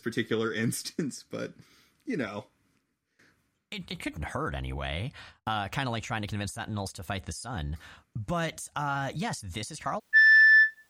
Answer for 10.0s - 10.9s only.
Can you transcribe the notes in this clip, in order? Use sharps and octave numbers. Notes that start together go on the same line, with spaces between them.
A6